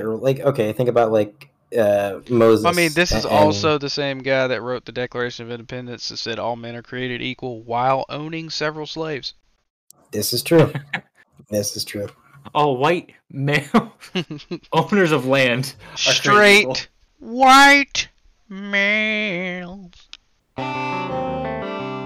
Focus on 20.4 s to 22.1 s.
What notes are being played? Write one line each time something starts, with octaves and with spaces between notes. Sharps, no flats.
C3 D4
C3
F#3
D#2 C4
D#2
A3
G3 D4
C3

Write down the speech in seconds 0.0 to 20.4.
like okay, think about like uh, Moses. I mean, this is and- also the same guy that wrote the Declaration of Independence that said all men are created equal while owning several slaves. This is true. this is true. All white male owners of land. are created equal. Straight white males.